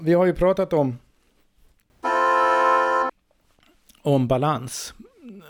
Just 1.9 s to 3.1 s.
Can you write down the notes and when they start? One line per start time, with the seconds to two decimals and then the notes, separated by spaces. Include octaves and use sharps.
2.04 C4 E4 F4 A4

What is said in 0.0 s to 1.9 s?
Vi har ju pratat om,